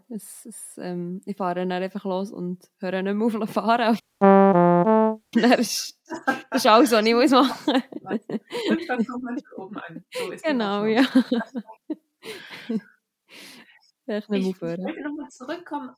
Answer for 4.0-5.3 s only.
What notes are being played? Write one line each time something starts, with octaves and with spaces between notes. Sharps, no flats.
G3
F3
A3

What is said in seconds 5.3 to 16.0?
Und dann ist, das ist alles, was ich muss machen muss. Und dann kommt man oben an. So genau, ja. ich, ich möchte nochmal zurückkommen